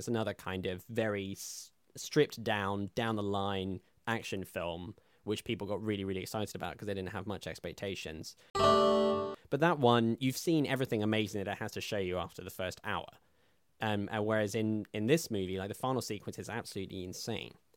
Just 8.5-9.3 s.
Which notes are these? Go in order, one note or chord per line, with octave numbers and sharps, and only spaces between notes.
A3 D4 G4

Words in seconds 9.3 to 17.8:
But that one, you've seen everything amazing that it has to show you after the first hour. Um, and whereas in in this movie, like the final sequence is absolutely insane.